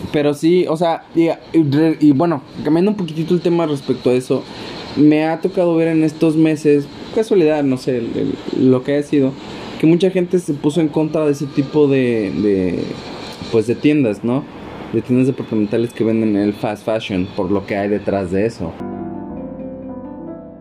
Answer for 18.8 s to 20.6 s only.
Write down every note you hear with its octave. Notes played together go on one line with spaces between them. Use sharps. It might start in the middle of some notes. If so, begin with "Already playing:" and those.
Already playing: A1 G2 B3 F4
F4
E3
D4
A1
C4
G2 C4
C4
B3
D4
E3
E4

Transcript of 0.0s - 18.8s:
Pero sí, o sea, y, y re- y bueno, cambiando un poquitito el tema respecto a eso, me ha tocado ver en estos meses, casualidad, no sé, el- el- lo que haya sido, que mucha gente se puso en contra de ese tipo de, de, pues de tiendas, ¿no? De tiendas departamentales que venden el fast fashion, por lo que hay detrás de eso.